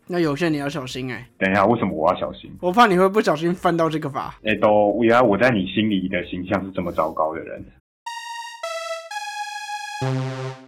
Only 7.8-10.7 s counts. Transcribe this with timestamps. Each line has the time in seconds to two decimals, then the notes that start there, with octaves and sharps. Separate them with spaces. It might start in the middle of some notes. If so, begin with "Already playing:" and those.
8.06 A#5
8.63 E5
9.11 G#5
10.02 C3